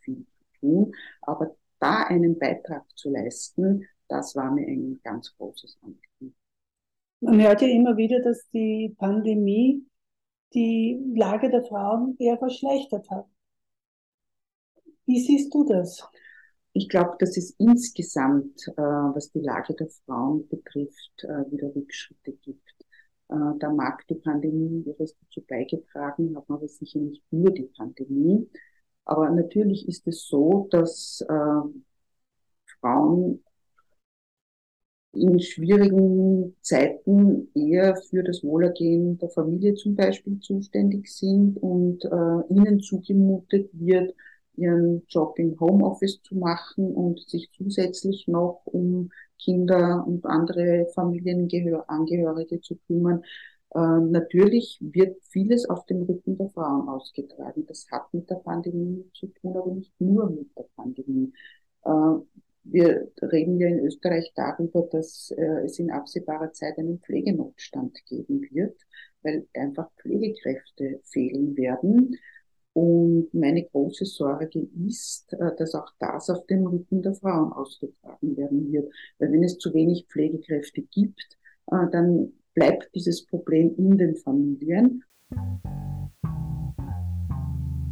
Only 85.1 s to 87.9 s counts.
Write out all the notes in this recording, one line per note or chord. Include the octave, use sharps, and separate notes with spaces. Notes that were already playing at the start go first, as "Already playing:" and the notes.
F#2 B3
F#1 D3
E1 C2 B2 D#3
F1 B2 F3 C#4
F2
D#2 C3 F3